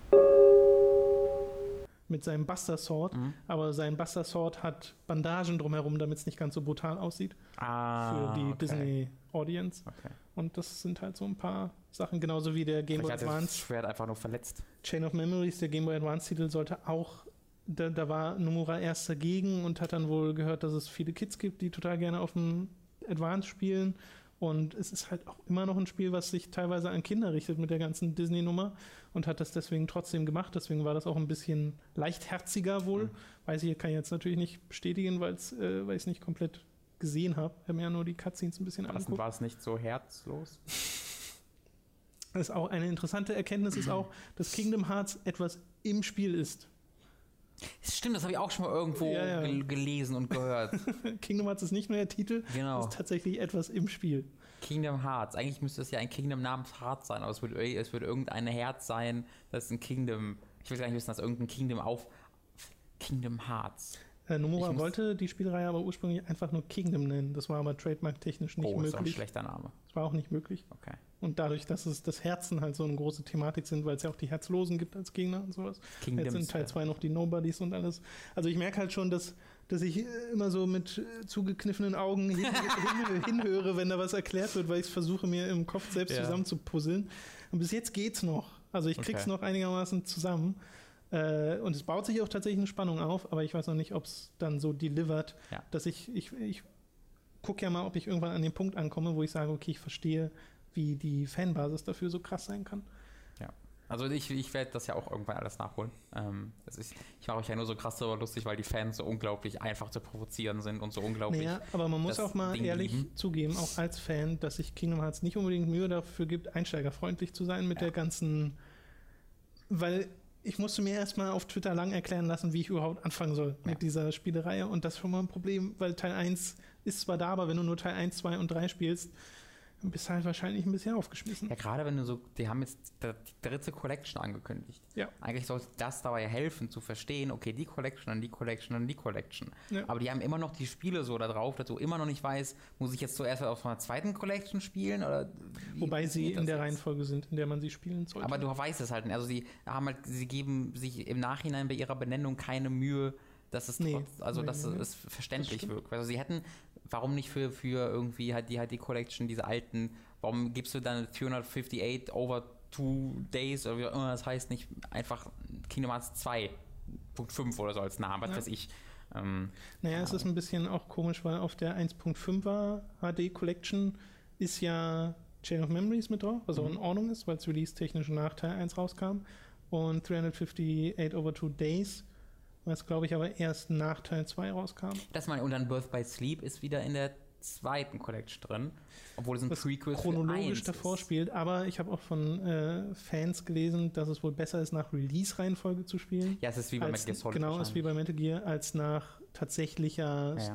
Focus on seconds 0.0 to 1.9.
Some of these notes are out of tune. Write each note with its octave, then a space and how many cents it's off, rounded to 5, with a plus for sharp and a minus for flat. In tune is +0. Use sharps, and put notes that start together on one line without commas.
G4 +40 C#5 +0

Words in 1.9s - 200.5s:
mit seinem Buster Sword, Mhm. aber sein Buster Sword hat Bandagen drumherum, damit es nicht ganz so brutal aussieht Ah, für die okay. Disney Audience. Okay. Und das sind halt so ein paar Sachen, genauso wie der Game Boy hat das Advance Schwert einfach nur verletzt. Chain of Memories, der Game Boy Advance Titel sollte auch da, da war Nomura erst dagegen und hat dann wohl gehört, dass es viele Kids gibt, die total gerne auf dem Advance spielen. Und es ist halt auch immer noch ein Spiel, was sich teilweise an Kinder richtet mit der ganzen Disney-Nummer und hat das deswegen trotzdem gemacht. Deswegen war das auch ein bisschen leichtherziger wohl. Mhm. Weiß ich, kann ich jetzt natürlich nicht bestätigen, weil's, äh, weil ich es nicht komplett gesehen habe. Ich habe mir ja nur die Cutscenes ein bisschen angeguckt. war es nicht so herzlos? Das ist auch eine interessante Erkenntnis ist auch, dass Kingdom Hearts etwas im Spiel ist. Stimmt, das habe ich auch schon mal irgendwo Ja, ja. gel- gelesen und gehört. Kingdom Hearts ist nicht nur der Titel, Genau. es ist tatsächlich etwas im Spiel. Kingdom Hearts. Eigentlich müsste es ja ein Kingdom namens Hearts sein, aber es wird, es wird irgendein Herz sein, das ist ein Kingdom. Ich will gar nicht wissen, dass irgendein Kingdom auf. Kingdom Hearts. Äh, Nomura wollte die Spielreihe aber ursprünglich einfach nur Kingdom nennen. Das war aber trademark-technisch nicht oh, ist doch ein möglich. schlechter Name. Das war auch nicht möglich. Okay. Und dadurch, dass es das Herzen halt so eine große Thematik sind, weil es ja auch die Herzlosen gibt als Gegner und sowas. Kingdoms, Jetzt sind Teil ja. 2 noch die Nobodies und alles. Also ich merke halt schon, dass dass ich immer so mit äh, zugekniffenen Augen hin, hin, hinhöre, wenn da was erklärt wird, weil ich es versuche, mir im Kopf selbst Ja. zusammenzupuzzeln. Und bis jetzt geht's noch. Also ich krieg's Okay. noch einigermaßen zusammen. Äh, und es baut sich auch tatsächlich eine Spannung auf, aber ich weiß noch nicht, ob es dann so delivert, Ja. dass ich, ich, ich gucke ja mal, ob ich irgendwann an den Punkt ankomme, wo ich sage, okay, ich verstehe, wie die Fanbasis dafür so krass sein kann. Ja. Also ich, ich werde das ja auch irgendwann alles nachholen. Ähm, ist, ich mache euch ja nur so krass darüber lustig, weil die Fans so unglaublich einfach zu provozieren sind und so unglaublich. Naja, aber man muss auch mal Ding ehrlich lieben. zugeben, auch als Fan, dass sich Kingdom Hearts nicht unbedingt Mühe dafür gibt, einsteigerfreundlich zu sein mit der ganzen. Weil ich musste mir erstmal auf Twitter lang erklären lassen, wie ich überhaupt anfangen soll Ja. mit dieser Spielerei. Und das ist schon mal ein Problem, weil Teil 1 ist zwar da, aber wenn du nur Teil 1, 2 und 3 spielst, bist halt wahrscheinlich ein bisschen aufgeschmissen. Ja, gerade wenn du so, die haben jetzt die dritte Collection angekündigt. Ja. Eigentlich sollte das dabei helfen zu verstehen, okay, die Collection, dann die Collection, dann die Collection. Ja. Aber die haben immer noch die Spiele so da drauf, dass du immer noch nicht weißt, muss ich jetzt zuerst auf einer zweiten Collection spielen oder Wobei sie in der jetzt? Reihenfolge sind, in der man sie spielen sollte. Aber du weißt es halt nicht. Also sie haben halt, sie geben sich im Nachhinein bei ihrer Benennung keine Mühe, dass es Nee. trotz, also Nee, dass nee, es verständlich Das wirkt. Also sie hätten, warum nicht für, für irgendwie halt die halt die Collection, diese alten, warum gibst du dann 358 over two days oder wie auch immer das heißt, nicht einfach Kingdom Hearts 2.5 oder so als Namen, was Ja. weiß ich. Ähm, Naja, es ist ein bisschen auch komisch, weil auf der 1.5er HD Collection ist ja Chain of Memories mit drauf, was auch Mhm. in Ordnung ist, weil es release-technisch nach Teil 1 rauskam. Und 358 over 2 Days, was glaube ich aber erst nach Teil 2 rauskam. das mal, und dann Birth by Sleep ist wieder in der zweiten Collection drin, obwohl es ein Was Prequel chronologisch davor ist. spielt. Aber ich habe auch von äh, Fans gelesen, dass es wohl besser ist, nach Release-Reihenfolge zu spielen. Ja, es ist wie bei als, Metal Gear Solid. Genau, ist wie bei Metal Gear, als nach tatsächlicher Ja.